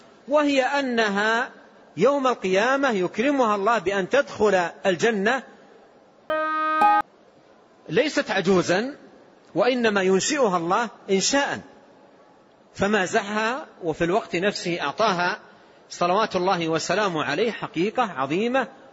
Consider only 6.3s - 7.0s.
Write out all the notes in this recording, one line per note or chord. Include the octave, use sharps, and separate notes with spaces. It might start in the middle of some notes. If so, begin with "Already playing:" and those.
Already playing: D#4 D#5
G#5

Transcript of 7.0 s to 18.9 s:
ليست عجوزا وإنما ينشئها الله إنشاء. فمازحها وفي الوقت نفسه أعطاها صلوات الله وسلامه عليه حقيقة عظيمة